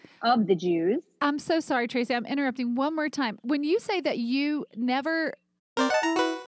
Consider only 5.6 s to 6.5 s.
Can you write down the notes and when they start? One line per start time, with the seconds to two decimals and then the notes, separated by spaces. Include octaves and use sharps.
5.77 C4 A#4 C5 D5
5.90 D#5 F#5 A5
6.03 E4 A#5
6.16 F#4 B4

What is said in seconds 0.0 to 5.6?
of the Jews, I'm so sorry, Tracy. I'm interrupting one more time. When you say that you never,